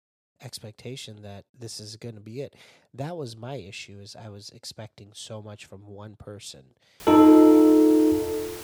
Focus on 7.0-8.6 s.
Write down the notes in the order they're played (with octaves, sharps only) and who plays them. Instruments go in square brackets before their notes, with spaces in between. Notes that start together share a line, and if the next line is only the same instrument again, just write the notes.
[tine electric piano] D#4 F4 A4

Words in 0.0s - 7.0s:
expectation that this is going to be it. That was my issue is I was expecting so much from one person